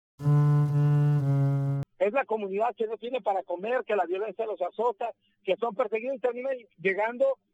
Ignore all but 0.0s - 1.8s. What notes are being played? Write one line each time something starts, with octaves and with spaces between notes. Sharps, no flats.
D3
D3
C#3